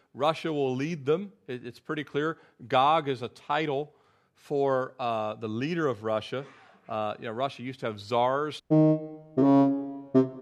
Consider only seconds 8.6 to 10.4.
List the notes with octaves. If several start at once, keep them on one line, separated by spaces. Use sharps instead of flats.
D#3
C3
C#3
C3